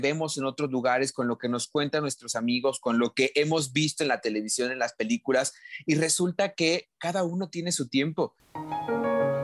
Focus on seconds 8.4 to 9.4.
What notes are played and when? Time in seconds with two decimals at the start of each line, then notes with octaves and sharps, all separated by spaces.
8.55 D#3 A#5
8.72 G#5
8.88 A#3 A#4
8.91 C#4
9.04 C#5
9.20 C#3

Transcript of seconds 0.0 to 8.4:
vemos en otros lugares, con lo que nos cuentan nuestros amigos, con lo que hemos visto en la televisión, en las películas, y resulta que cada uno tiene su tiempo,